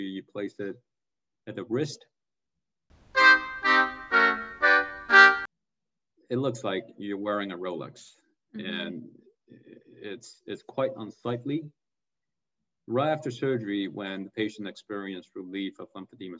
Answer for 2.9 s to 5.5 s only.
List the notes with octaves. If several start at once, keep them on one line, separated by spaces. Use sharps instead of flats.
C4 D#4 G4 C5
C4 D#4 G4
A3 C#4 F#4 A#4
D4 F#4 B4 D5 G5
A#3 D4 G4 A#4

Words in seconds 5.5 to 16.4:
It looks like you're wearing a Rolex, mm-hmm. and it's it's quite unsightly. Right after surgery, when the patient experienced relief of lymphedema